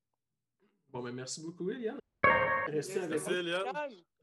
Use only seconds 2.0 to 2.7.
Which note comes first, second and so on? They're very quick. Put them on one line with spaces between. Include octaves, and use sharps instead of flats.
C#5 C5 A#5